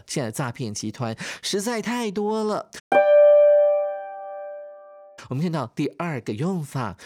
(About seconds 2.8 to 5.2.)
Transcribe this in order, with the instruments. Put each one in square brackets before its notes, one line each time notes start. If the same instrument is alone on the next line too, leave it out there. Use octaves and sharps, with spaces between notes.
[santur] D5 G5